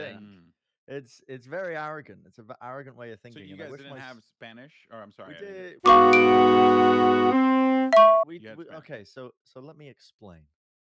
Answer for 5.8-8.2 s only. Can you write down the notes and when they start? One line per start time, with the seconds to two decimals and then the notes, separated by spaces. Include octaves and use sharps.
5.86 G#2 B3 F#4 F5 C#6 D6
6.13 D7
7.32 C4
7.93 E5 C#6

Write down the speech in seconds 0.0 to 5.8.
think Mm. It's it's very arrogant. It's a v- arrogant way of So thinking. you and I guys didn't my have Spanish, or I'm sorry, We did.